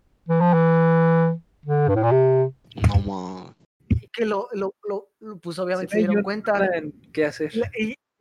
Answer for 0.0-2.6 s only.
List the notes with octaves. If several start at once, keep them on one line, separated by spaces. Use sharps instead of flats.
E3
F3
E3
D3
G2
A2
A#2
C3